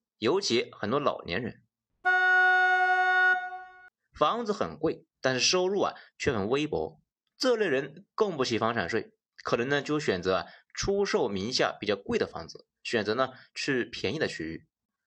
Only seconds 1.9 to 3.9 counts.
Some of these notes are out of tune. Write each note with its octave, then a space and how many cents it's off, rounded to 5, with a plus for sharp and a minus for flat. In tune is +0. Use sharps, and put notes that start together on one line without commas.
F#4 +0 F#5 -25